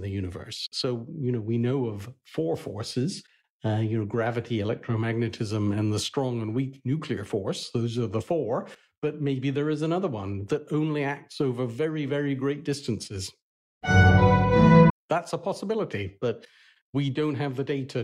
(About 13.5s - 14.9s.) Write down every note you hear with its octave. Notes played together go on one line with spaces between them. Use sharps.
G#1 F#2 D3 F#5
B4
B1 A2 E3 B4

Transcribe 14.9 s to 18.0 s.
That's a possibility, but we don't have the data